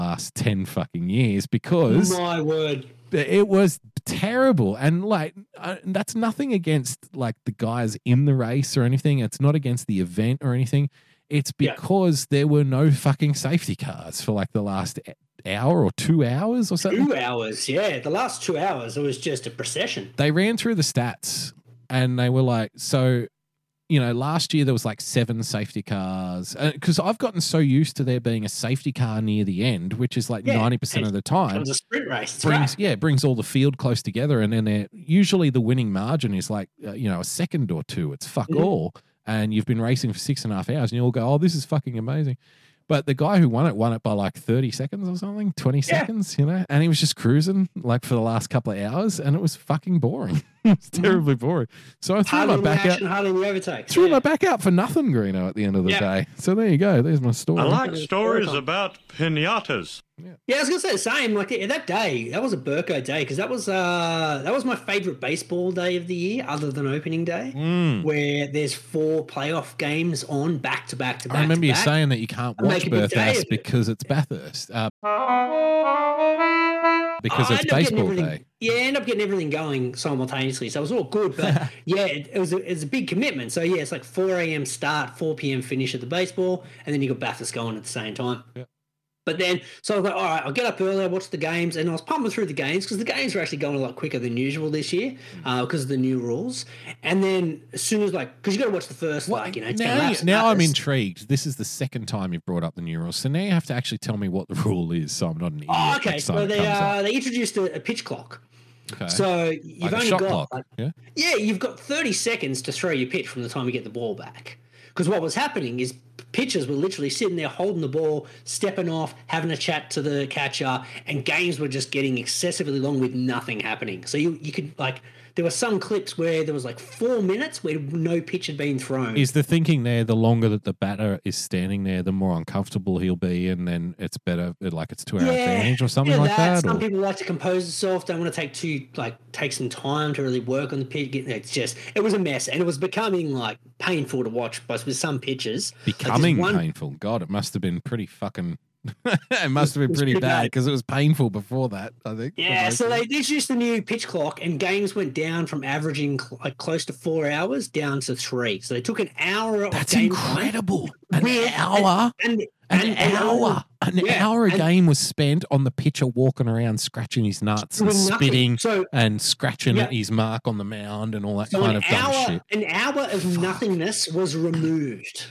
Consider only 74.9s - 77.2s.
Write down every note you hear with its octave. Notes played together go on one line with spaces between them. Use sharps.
G#3
C4
B3
D#4
C#4
D4
D#4
E4
E4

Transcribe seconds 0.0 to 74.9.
last 10 fucking years because My word. it was terrible and like uh, that's nothing against like the guys in the race or anything it's not against the event or anything it's Yeah. because there were no fucking safety cars for like the last hour or two hours or something Two hours. Yeah. The last two hours, it was just a procession. they ran through the stats and they were like so you know last year there was like seven safety cars because i've gotten so used to there being a safety car near the end which is like Yeah, 90% of the It time was a sprint race. Brings great. yeah brings all the field close together and then they're usually the winning margin is like uh, you know a second or two it's fuck Mhm. all and you've been racing for six and a half hours and you all go oh this is fucking amazing but the guy who won it won it by like 30 seconds or something 20 Yeah. seconds you know and he was just cruising like for the last couple of hours and it was fucking boring it was mm-hmm. terribly boring so i threw Hardly my any back out action, hardly any overtakes. threw yeah. my back out for nothing greeno at the end of the Yeah. day so there you go there's my story I like stories about pinatas. Yeah, I was gonna say the same. Like yeah, that day, that was a Burko day because that was uh that was my favorite baseball day of the year, other than opening day, Mm. where there's four playoff games on back to back to back. I remember you back. saying that you can't I watch make a big day Bathurst because it's Bathurst, uh,